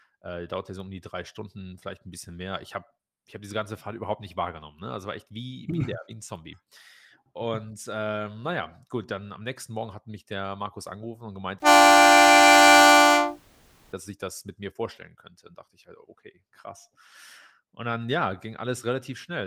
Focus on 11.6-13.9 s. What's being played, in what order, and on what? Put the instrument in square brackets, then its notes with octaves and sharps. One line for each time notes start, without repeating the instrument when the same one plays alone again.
[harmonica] D4 F4 G5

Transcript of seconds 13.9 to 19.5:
dass er sich das mit mir vorstellen könnte. Und dachte ich halt, okay, krass. Und dann, ja, ging alles relativ schnell.